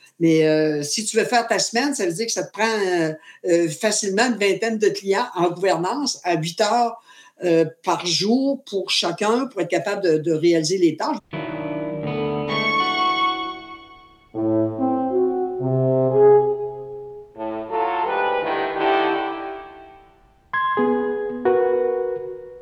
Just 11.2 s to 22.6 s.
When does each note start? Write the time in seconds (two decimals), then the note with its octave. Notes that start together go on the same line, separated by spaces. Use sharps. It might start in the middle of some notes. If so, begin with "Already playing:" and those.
11.33 D#3 F#3 A#3 D4 E4
12.03 D2 D3 B3 A4
12.49 E3 G#3 A3 C#6
12.80 F#4
14.35 A2
14.79 C4
15.12 F#4
15.61 C3
16.10 G#4
17.36 A2
17.70 F#3 F4 F#4 A4
18.05 D2 G#2 G4 B4
18.41 D2 G2 D3 D#3 E4 G4
18.75 D3 A3 D#4 E4 G4
20.53 C6 G#6
20.77 B3 G#4
21.45 F#4 A#4 B4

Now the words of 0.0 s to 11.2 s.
Mais euh, si tu veux faire ta semaine, ça veut dire que ça te prend facilement une vingtaine de clients en gouvernance à huit heures par jour pour chacun pour être capable de, réaliser les tâches.